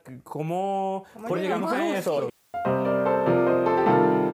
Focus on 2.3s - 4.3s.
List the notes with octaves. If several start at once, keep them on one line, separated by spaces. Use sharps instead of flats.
F5
C3 G3 C5 D#5
A#4 D5
A4 C5
C3 F3 A#4 D5
C5 D#5
A4 C5
G4
C3 D#3 G3 F4 A4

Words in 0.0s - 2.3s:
¿Cómo, ¿Cómo llegamos a incluso, esto?